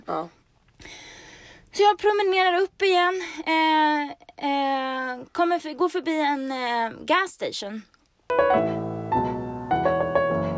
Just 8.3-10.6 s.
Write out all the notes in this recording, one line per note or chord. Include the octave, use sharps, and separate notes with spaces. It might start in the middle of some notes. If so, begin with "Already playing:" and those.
Already playing: B4 E5
C#5
F#5
A1 A2 E3 E5
C#2 B2 F#3 A5
E1 E2 E3 F#5
C#5
C#5
C#5
F#1 F#2 E3